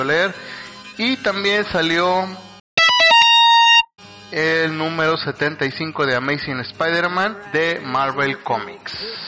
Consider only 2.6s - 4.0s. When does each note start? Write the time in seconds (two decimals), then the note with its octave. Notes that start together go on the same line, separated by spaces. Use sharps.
2.78 E5
2.89 B5
3.00 E5
3.11 A#5
3.22 A#5